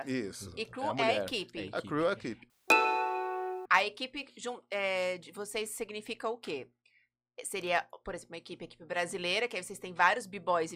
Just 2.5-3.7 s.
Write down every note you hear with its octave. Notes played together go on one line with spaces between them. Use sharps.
F#4 A4 B4 D#7 E7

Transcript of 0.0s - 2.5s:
Isso. E crew é é a a, mulher. equipe. A crew é a equipe.